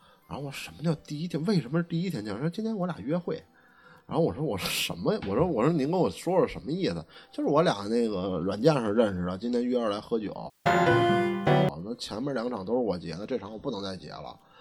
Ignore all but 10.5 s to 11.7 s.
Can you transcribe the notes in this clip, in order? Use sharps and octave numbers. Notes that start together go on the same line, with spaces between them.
G#1 F2 F3 F5
A#2 C#3 F4 B4
G3
D3 F#3 G3 B3 E4